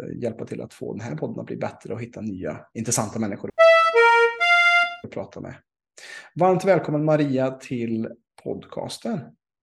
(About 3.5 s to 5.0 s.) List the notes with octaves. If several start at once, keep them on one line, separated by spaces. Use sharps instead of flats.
E5
A#4
F5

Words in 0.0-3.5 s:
hjälpa till att få den här podden att bli bättre och hitta nya intressanta människor